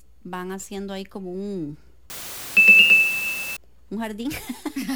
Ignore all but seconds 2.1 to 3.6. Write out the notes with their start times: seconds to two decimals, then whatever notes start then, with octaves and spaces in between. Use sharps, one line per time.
2.57 E7
2.68 E7
2.79 F7
2.90 E7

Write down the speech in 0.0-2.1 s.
van haciendo ahí como un,